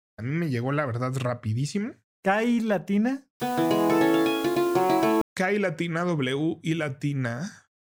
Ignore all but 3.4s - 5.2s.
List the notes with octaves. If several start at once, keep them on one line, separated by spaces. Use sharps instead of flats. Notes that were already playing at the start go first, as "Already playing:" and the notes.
B3
E3
G#3
A4
C#4
F5
G#5
F4
F4
F#3
E4
A3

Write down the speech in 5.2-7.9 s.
K y latina W y latina